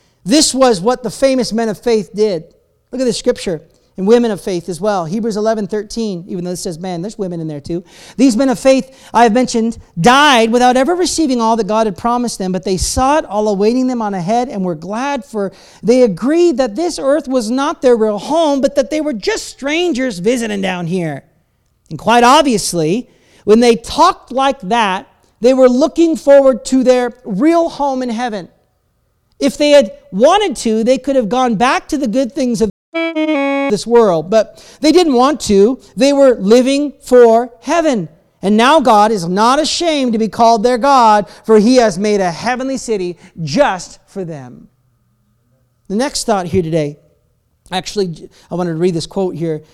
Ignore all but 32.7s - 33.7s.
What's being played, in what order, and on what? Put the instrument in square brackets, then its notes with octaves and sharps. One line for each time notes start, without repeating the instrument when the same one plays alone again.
[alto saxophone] E4
D#4
D#4
C#4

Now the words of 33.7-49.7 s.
this world, but they didn't want to. They were living for heaven. And now God is not ashamed to be called their God, for he has made a heavenly city just for them. The next thought here today, actually, I wanted to read this quote here.